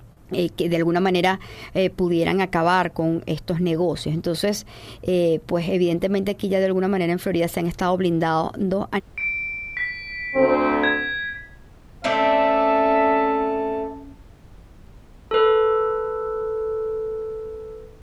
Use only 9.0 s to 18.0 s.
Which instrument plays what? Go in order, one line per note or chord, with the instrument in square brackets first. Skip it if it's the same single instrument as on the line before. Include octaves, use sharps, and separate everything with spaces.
[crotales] D7
B6
[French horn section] D2 C4
[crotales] G#6
[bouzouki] A3 C4 D5 [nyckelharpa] C#4 A5 [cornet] E5
[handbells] A4 B4